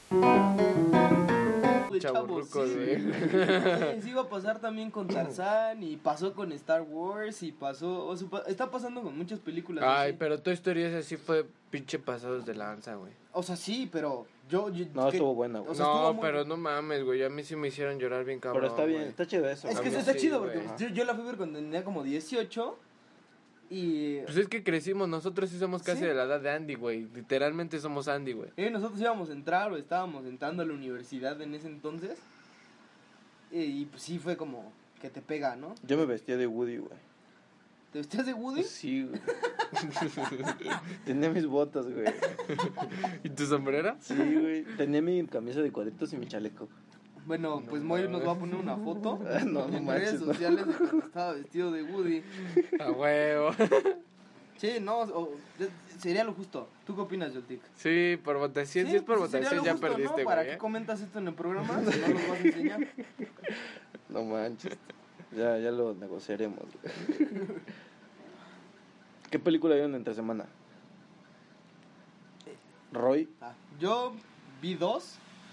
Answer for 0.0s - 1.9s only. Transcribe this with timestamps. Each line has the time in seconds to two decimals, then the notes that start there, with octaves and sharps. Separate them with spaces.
0.11 F#3
0.22 B3 D#4
0.34 G3
0.58 F#3 G#3
0.75 E3
0.93 F3 B3 D#4
1.11 F3
1.28 A#2 A#3
1.46 A3
1.63 G3 B3 C4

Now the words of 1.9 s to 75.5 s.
de chavos. Sí. Sí, sí iba a pasar también con Tarzán y pasó con Star Wars y pasó, o sea, está pasando con muchas películas. Ay, así. pero Toy Story ese sí fue pinche pasados de lanza, güey. O sea, sí, pero yo... yo- No, que- estuvo buena, güey. o sea, no, muy- pero no mames, güey, a mí sí me hicieron llorar bien cabrón. Pero está bien, güey. está chido eso. Es que eso está sí, chido porque yo, yo la fui a ver cuando tenía como 18 y... Pues es que crecimos, nosotros sí somos casi Sí. de la edad de Andy, güey. Literalmente somos Andy, güey. Eh, nosotros íbamos a entrar o estábamos entrando a la universidad en ese entonces. Y, y, pues sí fue como que te pega, ¿no? Yo me vestía de Woody, güey. ¿Te vestías de Woody? Sí, güey. Tenía mis botas, güey. ¿Y tu sombrera? Sí, güey. Tenía mi camisa de cuadritos y mi chaleco. Bueno, pues Moy nos va a poner una foto No, no en manches, redes no. sociales de cuando estaba vestido de Woody. A huevo. Sí, no, o- sería lo justo. ¿Tú qué opinas, Joltik? Sí, por votación, si es por pues votación lo ya justo, ¿no? perdiste, ¿Para güey. qué ¿eh? comentas esto en el programa si no los vas a enseñar? No manches. Ya, ya lo negociaremos, güey. ¿Qué película vieron entre semana? Roy. Ah, yo vi dos.